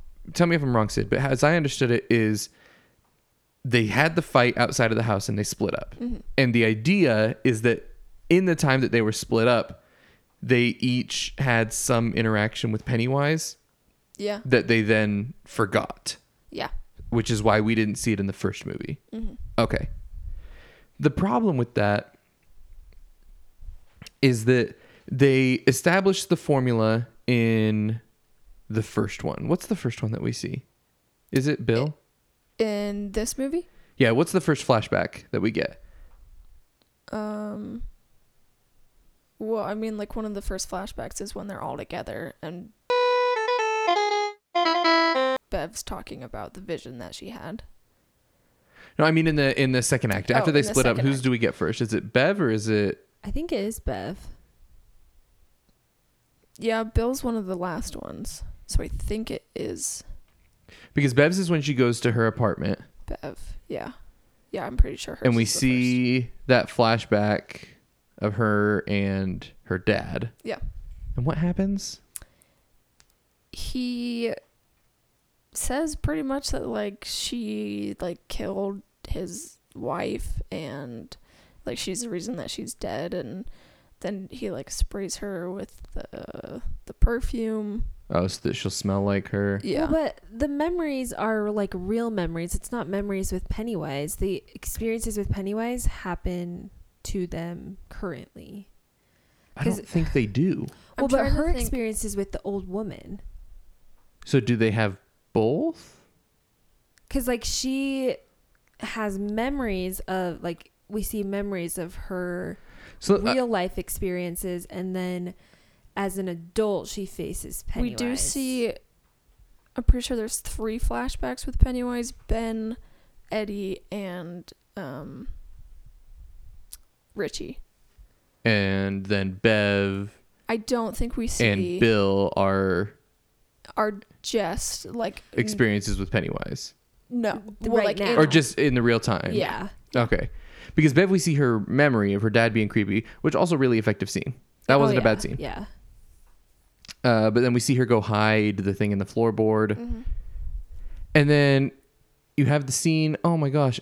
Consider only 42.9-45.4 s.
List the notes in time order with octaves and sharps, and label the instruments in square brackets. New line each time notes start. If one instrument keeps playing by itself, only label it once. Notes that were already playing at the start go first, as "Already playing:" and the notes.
Already playing: [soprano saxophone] B4
A4
B4
A4
F4
G#4
G#4
F4
E4
F4
E4
C4